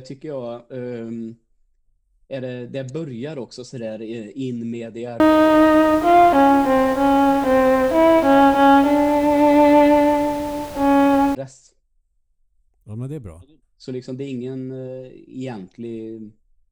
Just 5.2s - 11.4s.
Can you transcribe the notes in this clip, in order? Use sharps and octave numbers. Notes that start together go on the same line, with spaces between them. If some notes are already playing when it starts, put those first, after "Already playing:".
Already playing: D#4
F4
C#4
C4
C#4
C4
E4
C#4
C#4
D4
C#4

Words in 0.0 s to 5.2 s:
tycker jag ehm, är det, det börjar också sådär eh, in media